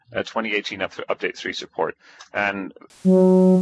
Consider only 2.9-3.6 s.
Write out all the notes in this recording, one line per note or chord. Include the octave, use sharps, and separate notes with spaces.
F#3